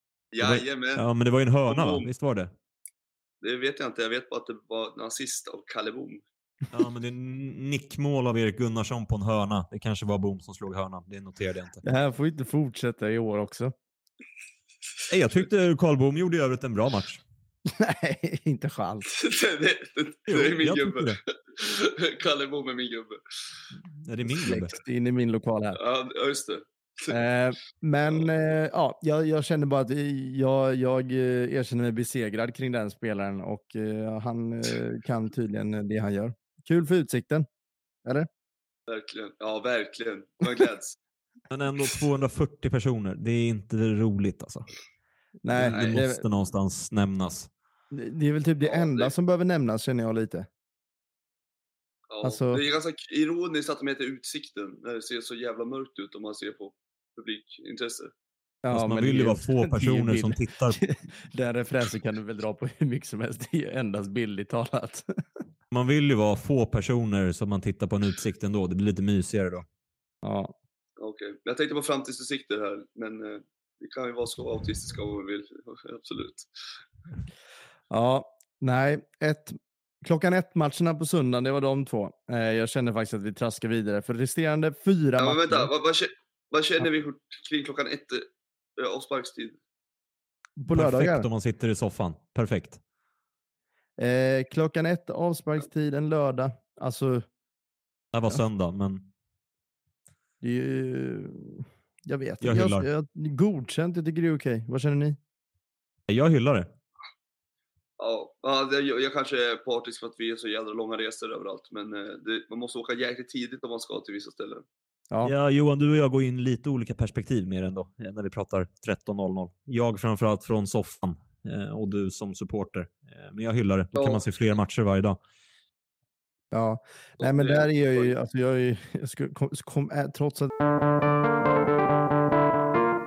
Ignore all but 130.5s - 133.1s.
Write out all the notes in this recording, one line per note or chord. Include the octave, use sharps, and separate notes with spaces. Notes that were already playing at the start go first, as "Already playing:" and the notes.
Already playing: A4
D3
D3
D3 D5
A#3
D3 C5
A4
D3 A4
G4
D3
D3
D3 E4
D3
A#3 F4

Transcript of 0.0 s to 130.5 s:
Jajamän. Ja, men det var ju en hörna, va? Visst var det? Det vet jag inte. Jag vet bara att det var en assist av Kalle Bom. Ja, men det är nickmål av Erik Gunnarsson på en hörna. Det kanske var Boom som slog hörnan. Det noterade jag inte. Det här får inte fortsätta i år också. Nej, jag tyckte Karl Boom gjorde i övrigt en bra match. Nej, inte chans. det, det, det, är min gubbe. Kalle Boom är min gubbe. Ja, det är min gubbe. in i min lokal här. Ja, just det. Eh, men eh, ja, jag, jag känner bara att jag, jag eh, erkänner mig besegrad kring den spelaren och eh, han kan tydligen det han gör. Kul för utsikten, eller? Verkligen, ja verkligen. Man gläds. Men ändå 240 personer, det är inte roligt alltså. Nej, det, det måste det, någonstans nämnas. Det, det är väl typ det ja, enda som behöver nämnas känner jag lite. Ja, alltså... Det är ganska ironiskt att de heter Utsikten när det ser så jävla mörkt ut om man ser på publikintresse. Ja, alltså man vill ju vara få personer som tittar. Den referensen kan du väl dra på hur mycket som helst. Det är endast bildligt talat. Man vill ju vara få personer som man tittar på en utsikt ändå. Det blir lite mysigare då. Ja. Okej, okay. jag tänkte på framtidsutsikter här, men eh, vi kan ju vara så autistiska om vi vill. Absolut. Ja, nej. Ett, klockan ett-matcherna på söndagen, det var de två. Eh, jag känner faktiskt att vi traskar vidare. För resterande fyra ja, matcher... Vänta, vad, vad, vad känner vi kring klockan ett äh, avsparkstid? På lördagar? Perfekt om man sitter i soffan. Perfekt. Eh, klockan ett avsparkstid en lördag. Alltså... Det var ja. söndag, men... Det är ju... Jag vet Jag hyllar. Jag, jag, godkänt, jag tycker det är okej. Okay. Vad känner ni? Jag hyllar det. Ja, jag, jag kanske är partisk för att vi är så jävla långa resor överallt, men eh, det, man måste åka jäkligt tidigt om man ska till vissa ställen. Ja. ja. Johan, du och jag går in lite olika perspektiv med ändå eh, när vi pratar 13.00. Jag framförallt från soffan och du som supporter. Eh, men jag hyllar det. Då kan man se fler matcher varje dag. Ja, nej men där är jag ju, alltså jag är, jag skulle, kom, kom, trots att